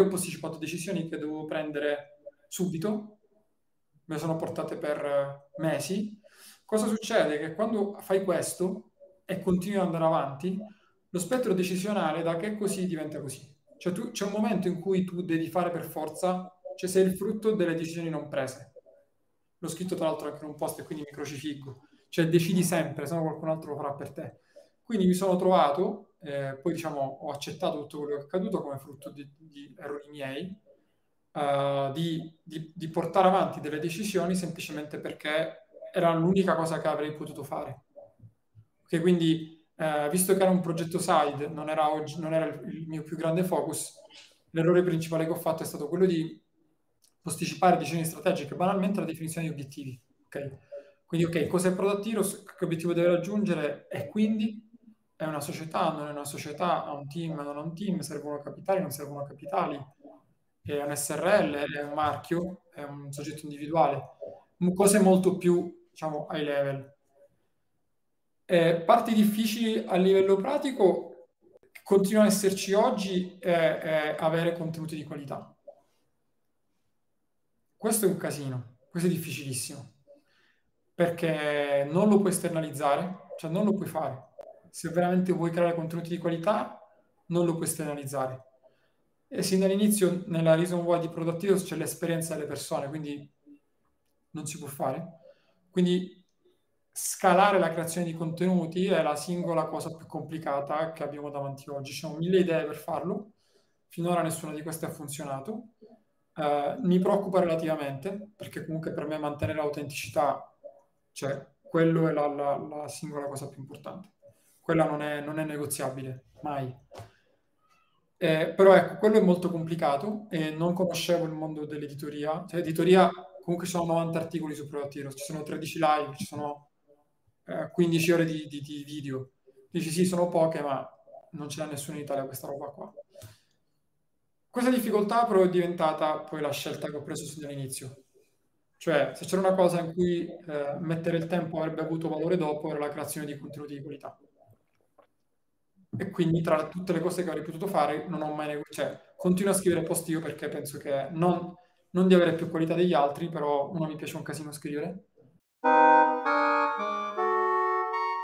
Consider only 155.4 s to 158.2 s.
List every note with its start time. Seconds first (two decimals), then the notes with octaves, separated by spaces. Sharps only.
155.64 C4 D#4 B4
156.25 D4 A#4 G#5 C#6 D#6
156.79 G#3 D6
157.17 F#4 A4
157.93 A#5 C#6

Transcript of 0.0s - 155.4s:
Io ho posticipato decisioni che dovevo prendere subito, me le sono portate per mesi, Cosa succede? Che quando fai questo e continui ad andare avanti, lo spettro decisionale da che è così diventa così. Cioè tu, c'è un momento in cui tu devi fare per forza, cioè sei il frutto delle decisioni non prese. L'ho scritto tra l'altro anche in un post e quindi mi crocifiggo. Cioè decidi sempre, se no qualcun altro lo farà per te. Quindi mi sono trovato, eh, poi diciamo ho accettato tutto quello che è accaduto come frutto di, di errori miei, uh, di, di, di portare avanti delle decisioni semplicemente perché era l'unica cosa che avrei potuto fare. Okay, quindi, eh, visto che era un progetto side, non era, oggi, non era il, mio più grande focus, l'errore principale che ho fatto è stato quello di posticipare decisioni strategiche, banalmente la definizione di obiettivi. Okay? Quindi, ok, cos'è Product Heroes? Che obiettivo deve raggiungere? E quindi è una società, non è una società, ha un team, non ha un team, servono capitali, non servono capitali, è un SRL, è un marchio, è un soggetto individuale, cose molto più, diciamo, high level. Eh, parti difficili a livello pratico continuano ad esserci oggi è, è avere contenuti di qualità. Questo è un casino, questo è difficilissimo, perché non lo puoi esternalizzare, cioè non lo puoi fare. Se veramente vuoi creare contenuti di qualità, non lo puoi esternalizzare e sin dall'inizio nella Reason Why di Productivos c'è l'esperienza delle persone, quindi non si può fare. Quindi scalare la creazione di contenuti è la singola cosa più complicata che abbiamo davanti oggi. Ci sono mille idee per farlo, finora nessuna di queste ha funzionato. Uh, mi preoccupa relativamente, perché comunque per me mantenere l'autenticità, cioè quello è la, la, la singola cosa più importante. Quella non è, non è negoziabile, mai. Eh, però ecco, quello è molto complicato e non conoscevo il mondo dell'editoria. Cioè, editoria, comunque ci sono 90 articoli su Product ci sono 13 live, ci sono eh, 15 ore di, di, di, video. Dici sì, sono poche, ma non ce n'è nessuno in Italia questa roba qua. Questa difficoltà però è diventata poi la scelta che ho preso sin dall'inizio. Cioè, se c'era una cosa in cui eh, mettere il tempo avrebbe avuto valore dopo, era la creazione di contenuti di qualità e quindi tra tutte le cose che avrei potuto fare non ho mai negoziato, cioè continuo a scrivere post io perché penso che non, non, di avere più qualità degli altri, però uno mi piace un casino scrivere,